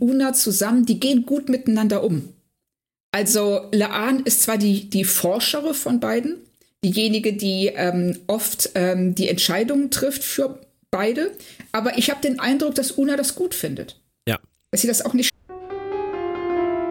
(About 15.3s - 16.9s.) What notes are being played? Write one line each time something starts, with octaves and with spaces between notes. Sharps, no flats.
F#4
G4
G#4
F4
F4
F4
E4